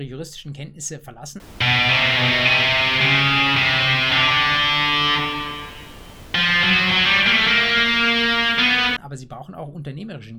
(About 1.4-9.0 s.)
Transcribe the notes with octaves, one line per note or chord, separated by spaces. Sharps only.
B2
C3
B2
C3
C#3
C3
D3
F3
F#3
F#3
G3
A#3
A3
A#3
B3